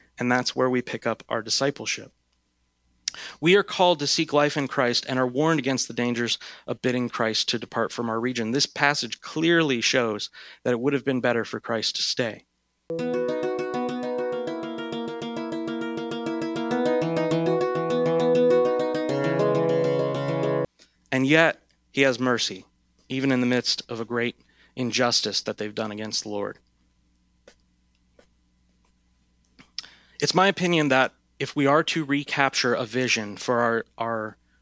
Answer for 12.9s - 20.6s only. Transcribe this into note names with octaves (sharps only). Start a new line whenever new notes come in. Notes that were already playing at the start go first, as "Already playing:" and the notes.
Already playing: E3
B3
F#4
D#4
F#4
F#4
B3
B3
D#4
F#4
A#3
E4
A#3
A#4
A#3
A#3
A#3
E4
E4
A#3
A#4
A#3
A#3
E4
E4
A#3
B3
D#4
E3
D#4
E3
F#4
F#4
E3
B3
E3
B3
B3
F#4
D#4
D#4
D#4
C#3
E3
G#3
E3
C#3
C#3
G#3
C#3
E3
G#3